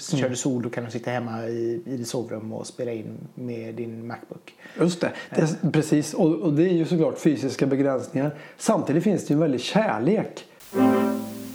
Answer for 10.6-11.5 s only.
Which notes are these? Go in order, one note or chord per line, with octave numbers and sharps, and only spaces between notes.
A2 G3 C4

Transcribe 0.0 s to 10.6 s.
Kör du solo kan du sitta hemma i, i ditt sovrum och spela in med din Macbook. Just det, det är, precis. Och, och det är ju såklart fysiska begränsningar. Samtidigt finns det ju en väldig kärlek